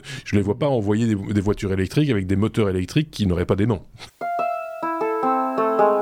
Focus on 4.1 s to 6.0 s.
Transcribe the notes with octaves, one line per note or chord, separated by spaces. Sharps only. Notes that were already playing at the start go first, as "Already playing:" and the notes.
F5
E5
E4
A4
C4
A3
G#3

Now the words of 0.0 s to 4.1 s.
Je ne les vois pas envoyer des, des, voitures électriques avec des moteurs électriques qui n'auraient pas d'aimants